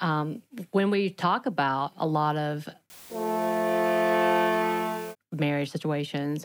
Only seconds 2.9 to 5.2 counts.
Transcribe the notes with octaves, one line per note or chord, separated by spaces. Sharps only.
F3 A3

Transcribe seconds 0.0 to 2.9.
Um, when we talk about a lot of